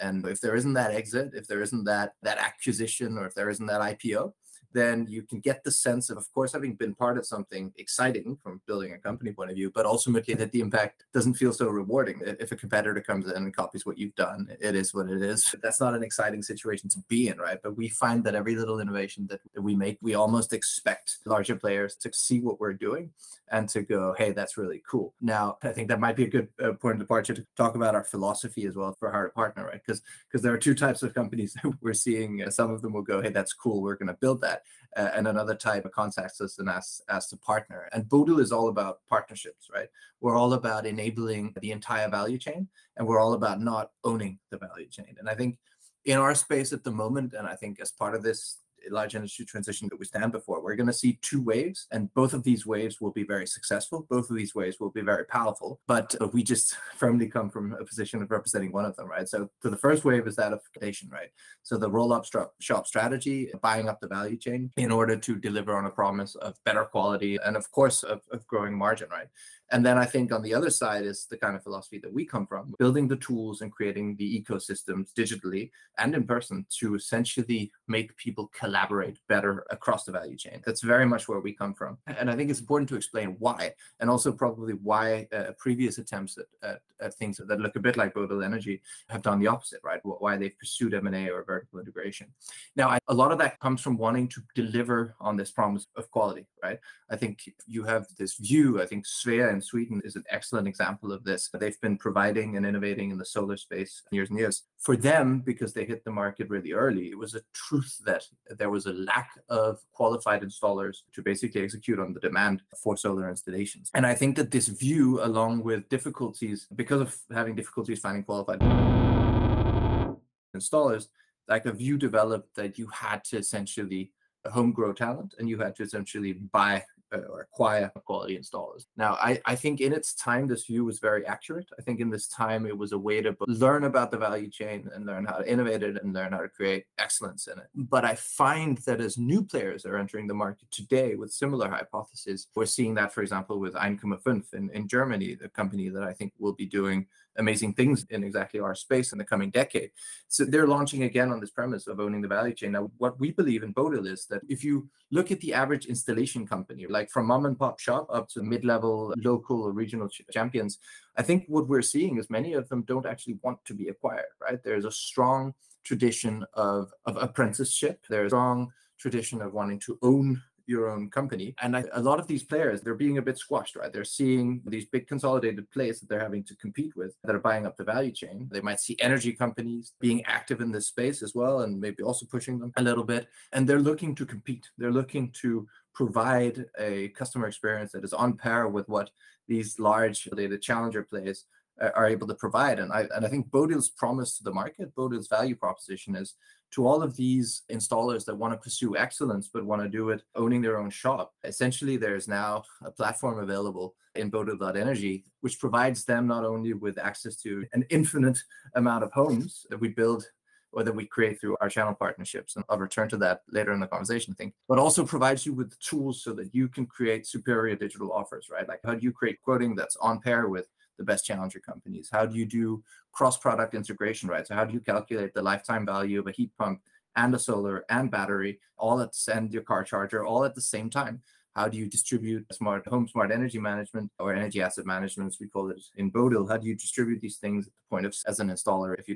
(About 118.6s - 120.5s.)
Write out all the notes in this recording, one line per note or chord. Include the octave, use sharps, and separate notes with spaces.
D1 G1 B2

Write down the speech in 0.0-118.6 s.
And if there isn't that exit, if there isn't that that acquisition, or if there isn't that IPO, then you can get the sense of, of course, having been part of something exciting from building a company point of view, but ultimately that the impact doesn't feel so rewarding. If a competitor comes in and copies what you've done, it is what it is. That's not an exciting situation to be in, right? But we find that every little innovation that we make, we almost expect larger players to see what we're doing and to go, hey, that's really cool. Now, I think that might be a good uh, point of departure to talk about our philosophy as well for how to partner, right? Because because there are two types of companies that we're seeing. Uh, some of them will go, hey, that's cool, we're going to build that and another type of contacts us and asks as to partner. And Bodil is all about partnerships, right? We're all about enabling the entire value chain, and we're all about not owning the value chain. And I think in our space at the moment, and I think as part of this large industry transition that we stand before. We're going to see two waves, and both of these waves will be very successful. Both of these waves will be very powerful, but uh, we just firmly come from a position of representing one of them, right? So, so the first wave is that of foundation, right? So the roll-up shop strategy, buying up the value chain in order to deliver on a promise of better quality and, of course, of, of growing margin, right? And then I think on the other side is the kind of philosophy that we come from, building the tools and creating the ecosystems digitally and in person to essentially make people collaborate better across the value chain. That's very much where we come from. And I think it's important to explain why, and also probably why uh, previous attempts at, at, at, things that look a bit like Bodil Energy have done the opposite, right? Why they've pursued M&A or vertical integration. Now, I, a lot of that comes from wanting to deliver on this promise of quality, right? I think you have this view, I think Svea Sweden is an excellent example of this. They've been providing and innovating in the solar space years and years. For them, because they hit the market really early, it was a truth that there was a lack of qualified installers to basically execute on the demand for solar installations. And I think that this view, along with difficulties, because of having difficulties finding qualified